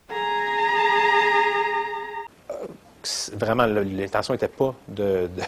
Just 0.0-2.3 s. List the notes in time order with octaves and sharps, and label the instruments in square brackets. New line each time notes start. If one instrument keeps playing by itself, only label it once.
[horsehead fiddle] G#4 A#5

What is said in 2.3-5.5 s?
vraiment, l'intention n'était pas de,